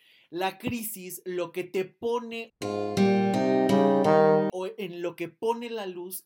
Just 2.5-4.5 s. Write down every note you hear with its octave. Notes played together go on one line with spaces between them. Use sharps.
G#2 F4
A#2 G3
C3 D#4
C#3 G3
D#3 D#4